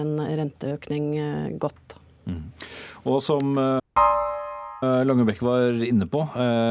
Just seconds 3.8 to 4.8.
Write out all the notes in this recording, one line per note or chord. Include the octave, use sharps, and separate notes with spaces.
D5 G#5 A#5 C6 D#6 E6